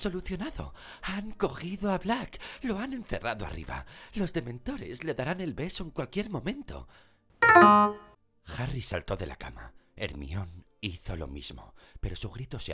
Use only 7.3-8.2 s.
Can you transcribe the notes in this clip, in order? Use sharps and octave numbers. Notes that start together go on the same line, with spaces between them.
A#4
A4
F4
G#3